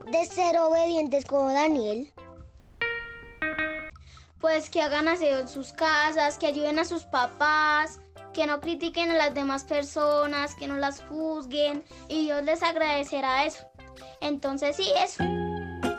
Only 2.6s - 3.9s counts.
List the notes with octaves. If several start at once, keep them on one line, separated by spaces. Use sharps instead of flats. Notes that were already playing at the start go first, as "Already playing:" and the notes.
A#4
D#4
D#4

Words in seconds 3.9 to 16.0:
Pues que hagan aseo en sus casas, que ayuden a sus papás, que no critiquen a las demás personas, que no las juzguen y Dios les agradecerá eso. Entonces sí, eso.